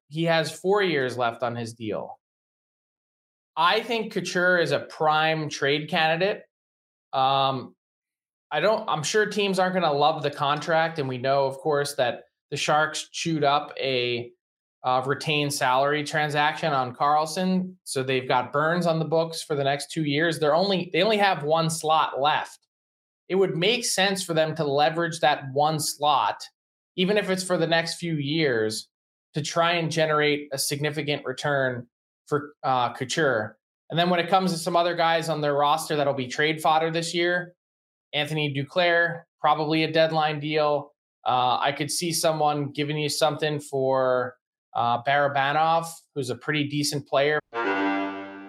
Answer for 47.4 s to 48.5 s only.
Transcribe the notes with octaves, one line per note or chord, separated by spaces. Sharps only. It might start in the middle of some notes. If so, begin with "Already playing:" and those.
A#2
G2
G2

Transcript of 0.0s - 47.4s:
he has four years left on his deal. I think Couture is a prime trade candidate. Um, I don't. I'm sure teams aren't going to love the contract, and we know, of course, that the Sharks chewed up a uh, retained salary transaction on Karlsson, so they've got Burns on the books for the next two years. They're only they only have one slot left. It would make sense for them to leverage that one slot, even if it's for the next few years, to try and generate a significant return for uh, Couture. And then when it comes to some other guys on their roster that'll be trade fodder this year, Anthony Duclair, probably a deadline deal. Uh, I could see someone giving you something for uh, Barabanov, who's a pretty decent player,